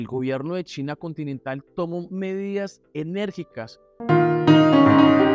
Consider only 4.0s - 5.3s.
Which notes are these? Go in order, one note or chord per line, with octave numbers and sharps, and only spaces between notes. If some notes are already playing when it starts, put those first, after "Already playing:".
Already playing: A#3
D#3 F4
D#3 D#4
C#4
G#2 C#4
D#4
G4